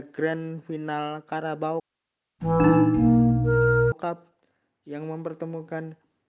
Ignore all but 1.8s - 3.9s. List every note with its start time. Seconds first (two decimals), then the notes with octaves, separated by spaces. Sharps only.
2.41 G#1 G#2 E3
2.60 A#2 G3 D4 D#4
2.94 B1 B2 A#3
3.45 A#4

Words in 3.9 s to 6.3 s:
Cup yang mempertemukan